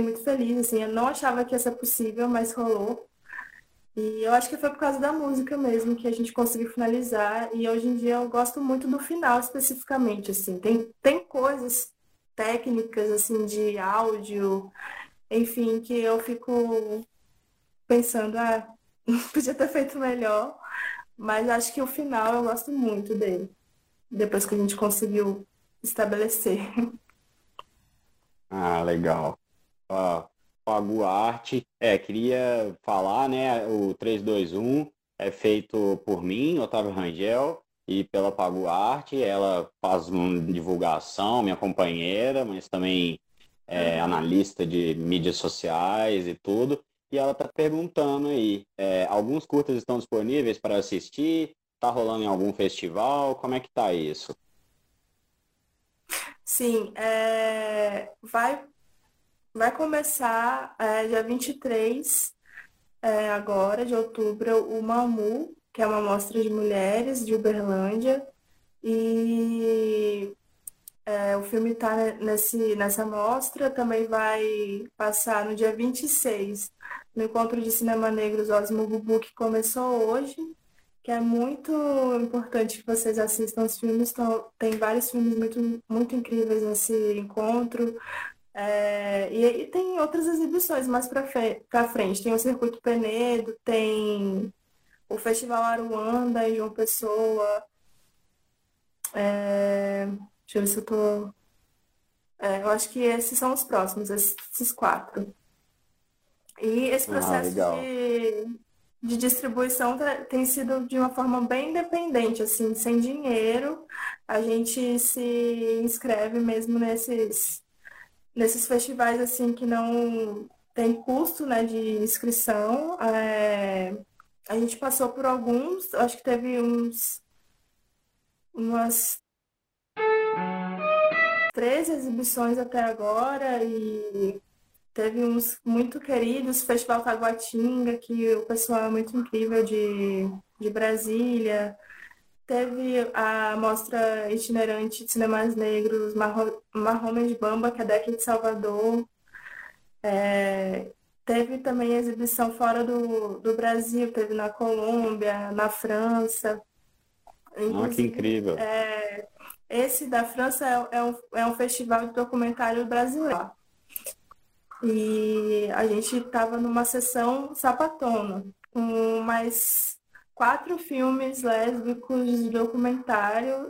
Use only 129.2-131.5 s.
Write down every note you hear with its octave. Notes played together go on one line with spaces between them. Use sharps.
A4
F#3
D#5
E5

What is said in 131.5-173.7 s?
três exibições até agora e teve uns muito queridos, Festival Taguatinga, que o pessoal é muito incrível de, de Brasília. Teve a mostra itinerante de cinemas negros Marrom de Bamba, que é daqui de Salvador. É, teve também exibição fora do, do Brasil, teve na Colômbia, na França. Ah, que incrível. É, esse da França é, é, um, é um festival de documentário brasileiro. E a gente estava numa sessão sapatona, com mais quatro filmes lésbicos de documentário,